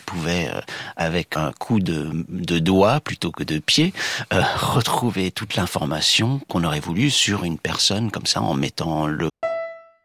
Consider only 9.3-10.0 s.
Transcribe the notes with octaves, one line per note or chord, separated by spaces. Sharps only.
E5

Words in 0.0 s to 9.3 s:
pouvait, euh, avec un coup de, de doigt plutôt que de pied, euh, retrouver toute l'information qu'on aurait voulu sur une personne comme ça en mettant le